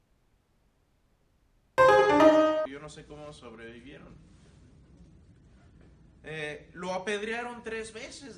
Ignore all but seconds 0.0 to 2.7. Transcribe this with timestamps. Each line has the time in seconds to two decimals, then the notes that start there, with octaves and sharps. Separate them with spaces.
1.78 C5
1.88 G#4
1.99 G#4
2.09 D4
2.20 D#4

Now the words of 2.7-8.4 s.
Yo no sé cómo sobrevivieron. eh, lo apedrearon tres veces.